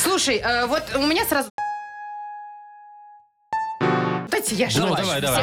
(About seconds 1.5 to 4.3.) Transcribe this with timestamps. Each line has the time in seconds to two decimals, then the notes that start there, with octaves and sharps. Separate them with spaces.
1.58 G#5
3.53 A5
3.81 B2 D3 F3 F#4 G4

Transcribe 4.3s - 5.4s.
Дайте я же. Ну, Маш, давай, все давай.